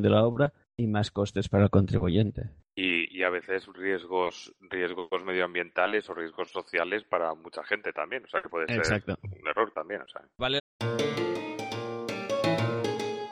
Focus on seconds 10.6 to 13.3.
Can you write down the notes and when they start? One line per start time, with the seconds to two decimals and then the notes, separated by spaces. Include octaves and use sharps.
10.81 A#2
10.99 D3
11.17 F3
11.35 D#4
11.59 G5
11.72 A#2
12.09 G3
12.29 C#5
12.44 E3
12.58 A#2
12.84 G#4
12.99 G#4